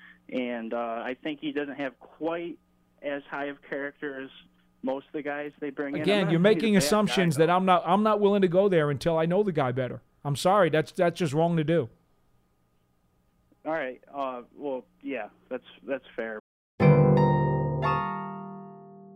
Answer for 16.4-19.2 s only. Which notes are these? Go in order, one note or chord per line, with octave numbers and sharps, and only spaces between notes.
D#1 D3 G3 B3 C5 D7
A#5
F5 A5 A#5 C#6 D#6 E7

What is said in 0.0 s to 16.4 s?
and uh, I think he doesn't have quite as high of character as most of the guys they bring in. Again, not you're saying he's a making bad guy, assumptions that I'm not I'm not willing to go there until I know the guy better. I'm sorry, that's that's just wrong to do. All right. Uh, well, yeah, that's that's fair.